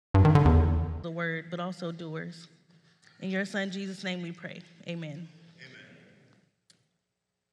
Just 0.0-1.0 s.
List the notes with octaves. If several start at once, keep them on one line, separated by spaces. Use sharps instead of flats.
G2
D#3
D3
E2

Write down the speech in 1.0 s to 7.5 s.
the word, but also doers. In your Son, Jesus' name, we pray. Amen.